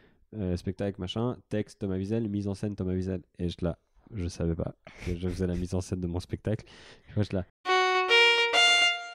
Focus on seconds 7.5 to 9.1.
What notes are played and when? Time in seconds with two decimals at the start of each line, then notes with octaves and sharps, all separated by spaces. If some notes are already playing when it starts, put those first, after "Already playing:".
7.66 F#4
8.09 A#4
8.54 F5